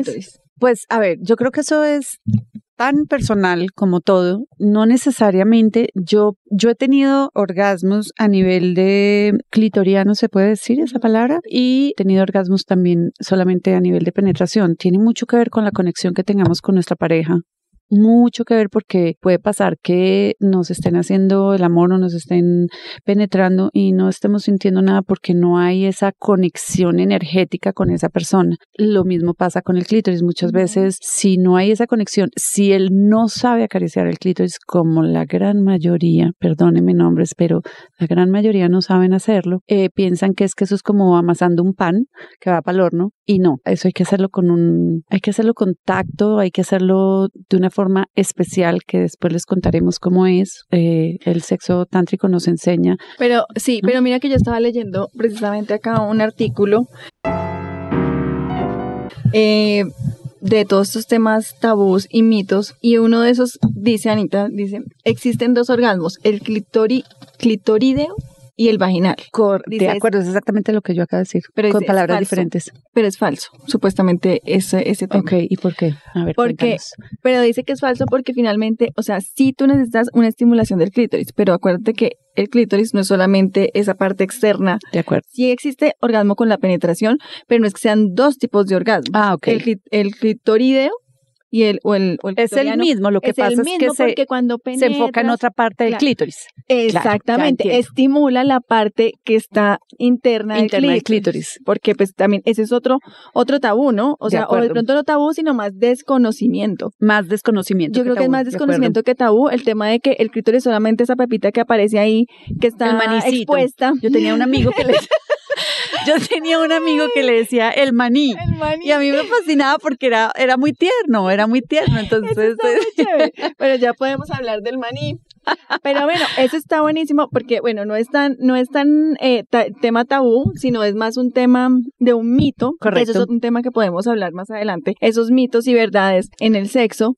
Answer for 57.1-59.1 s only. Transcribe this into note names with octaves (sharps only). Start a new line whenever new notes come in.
F#2 C#3 F3 E5
D2 C3 D#3 F#3
F#5
B2 G3 B3 D4 F4 F5
F#5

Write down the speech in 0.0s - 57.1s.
Pues a ver, yo creo que eso es tan personal como todo, no necesariamente yo yo he tenido orgasmos a nivel de clitoriano, se puede decir esa palabra, y he tenido orgasmos también solamente a nivel de penetración. Tiene mucho que ver con la conexión que tengamos con nuestra pareja. Mucho que ver porque puede pasar que nos estén haciendo el amor o nos estén penetrando y no estemos sintiendo nada porque no hay esa conexión energética con esa persona. Lo mismo pasa con el clítoris. Muchas veces, si no hay esa conexión, si él no sabe acariciar el clítoris, como la gran mayoría, perdónenme nombres, pero la gran mayoría no saben hacerlo, eh, piensan que es que eso es como amasando un pan que va para el horno y no, eso hay que hacerlo con un, hay que hacerlo con tacto, hay que hacerlo de una forma especial que después les contaremos cómo es. Eh, el sexo tántrico nos enseña. Pero sí, pero mira que yo estaba leyendo precisamente acá un artículo